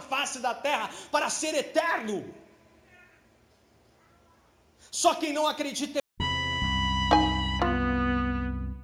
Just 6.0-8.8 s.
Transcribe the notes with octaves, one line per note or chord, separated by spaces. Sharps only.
E2 C3 B5
C2 F#2
D#4 G#5
B3 F4